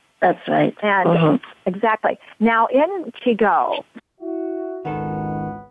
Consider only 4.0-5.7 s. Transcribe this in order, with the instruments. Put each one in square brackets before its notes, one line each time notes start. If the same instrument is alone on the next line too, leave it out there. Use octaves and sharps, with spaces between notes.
[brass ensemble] E4 F#4 E5
[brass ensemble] G#1 C#2 [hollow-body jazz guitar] D#3 A4 [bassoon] B3